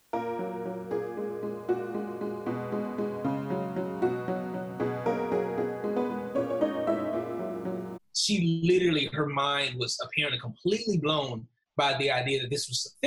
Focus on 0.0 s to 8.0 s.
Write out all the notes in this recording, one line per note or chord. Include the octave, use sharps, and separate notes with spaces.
A#2 A#3 A#4
F#3
F#3
A#2 G#4
G#3
G#3
A#2 F#4
G#3
G#3
B2
G#3
G#3
C#3
F#3
F#3
B2 F#4
F#3
F#3
B2 G#4
F#3 A#3 A#4
F#3 G#4
B2 G#4
G#3
B3 B4
G#3
A#2 C#4 C#5
C#5
G#3 D#4 D#5
G#3 E4 E5
A#2
F#3
F#3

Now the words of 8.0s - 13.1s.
she literally, her mind was apparently completely blown by the idea that this was a